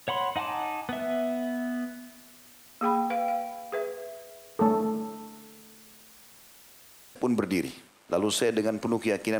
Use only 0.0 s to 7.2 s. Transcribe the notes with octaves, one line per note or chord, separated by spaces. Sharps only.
C#5 F#5 B5 C6
D#4 F#5 G#5 A5 D6
B3 E5
A#3 G#4 G5 B5
B4 F5 G5
F5
G#4 B4 E5
A3 A4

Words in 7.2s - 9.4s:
pun berdiri. Lalu saya dengan penuh keyakinan